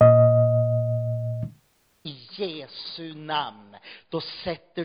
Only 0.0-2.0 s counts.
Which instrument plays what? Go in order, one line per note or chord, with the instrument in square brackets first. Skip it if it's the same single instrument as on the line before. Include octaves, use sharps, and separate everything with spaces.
[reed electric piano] A#2 D#5